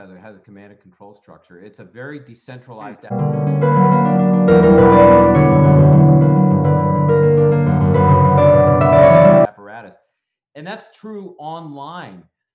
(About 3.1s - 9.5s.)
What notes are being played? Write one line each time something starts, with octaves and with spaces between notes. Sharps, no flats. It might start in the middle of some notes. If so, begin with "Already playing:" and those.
Already playing: B2 G3 A#3
D3
C#4
C#4
A#3 B4
F#3
A#3
D4
D4
D4
E2 A#4
G3 A#4
B2 B4
D4 D5
B3
D4
D3 C#5
F#2
F#2
E2
F#3
F#3
A#3 B4
F#3
G2
D3 B4
D3
D3
A#3 A#4
A#3
D4
A#3
F#2
F#2
F#2 B4
C#3
F#2
D4 D5
B2
B2
B3 E5
C#3 D5
C#5
E3 D5
G3 E5